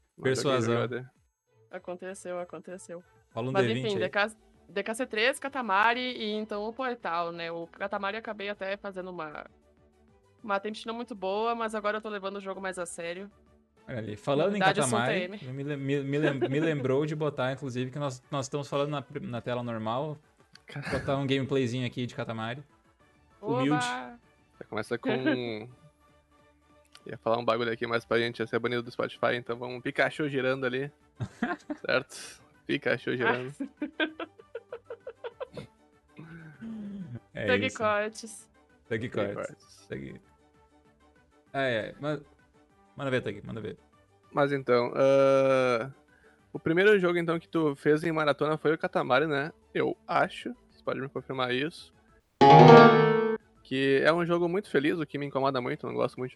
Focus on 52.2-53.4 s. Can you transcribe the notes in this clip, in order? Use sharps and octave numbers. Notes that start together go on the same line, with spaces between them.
C#3
D#3
B2
A#3
A3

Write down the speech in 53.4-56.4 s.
Que é um jogo muito feliz, o que me incomoda muito, não gosto muito de